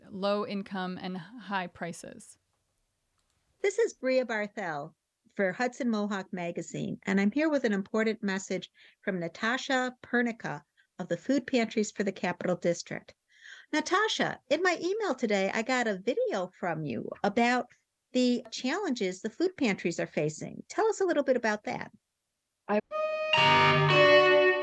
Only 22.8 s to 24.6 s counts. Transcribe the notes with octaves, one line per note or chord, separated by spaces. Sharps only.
D#5
G4 A#5
D4 F#4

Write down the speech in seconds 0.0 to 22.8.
low income and high prices. This is Bria Barthel for Hudson Mohawk Magazine, and I'm here with an important message from Natasha Pernicka of the Food Pantries for the Capital District. Natasha, in my email today, I got a video from you about the challenges the food pantries are facing. Tell us a little bit about that. I